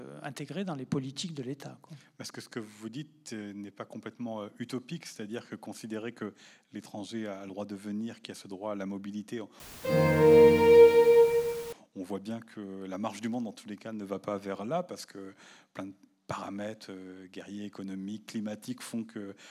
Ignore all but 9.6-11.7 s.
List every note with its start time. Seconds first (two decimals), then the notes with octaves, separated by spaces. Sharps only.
9.85 F2 D#3 A#3 C5
10.15 A#4